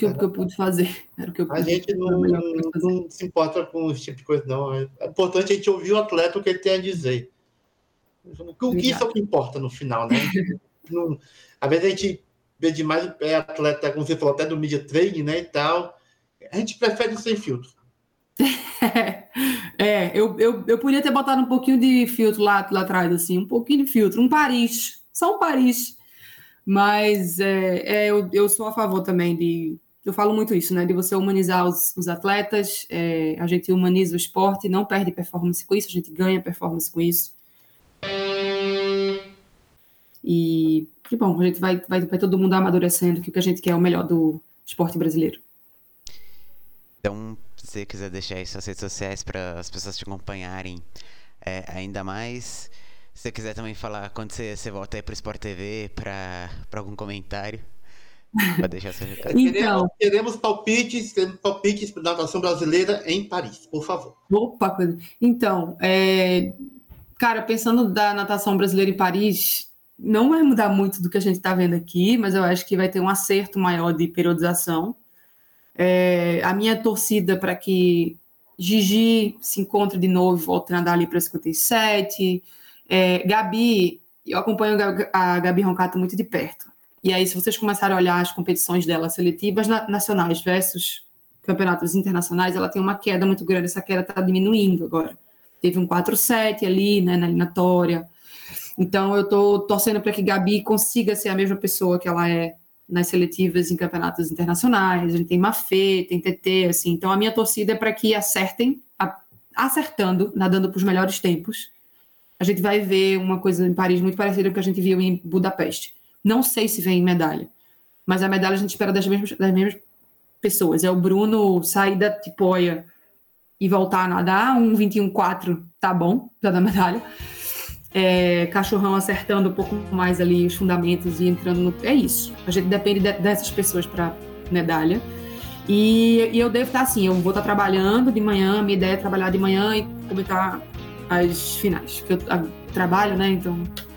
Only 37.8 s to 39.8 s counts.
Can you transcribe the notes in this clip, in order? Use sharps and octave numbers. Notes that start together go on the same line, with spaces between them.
G4 D5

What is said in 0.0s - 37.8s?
que eu, que eu pude fazer. Era o que eu a gente não, não, se importa com esse tipo de coisa, não. É importante a gente ouvir o atleta o que ele tem a dizer. O que isso é o que importa no final, né? não, às vezes a gente vê demais é atleta, como você falou, até do media training, né, e tal. A gente prefere sem filtro. é, eu, eu, eu podia ter botado um pouquinho de filtro lá, lá atrás, assim, um pouquinho de filtro, um Paris, só um Paris. Mas é, é, eu, eu sou a favor também de. Eu falo muito isso, né? De você humanizar os, os atletas, é, a gente humaniza o esporte, não perde performance com isso, a gente ganha performance com isso.